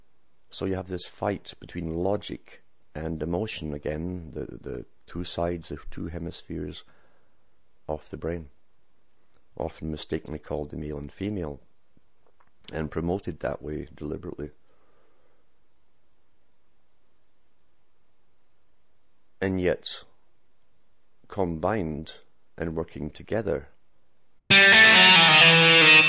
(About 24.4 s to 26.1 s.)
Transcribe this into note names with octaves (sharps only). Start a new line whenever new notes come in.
G3
A3
E3
F#3
E3
D#3
E3
D#3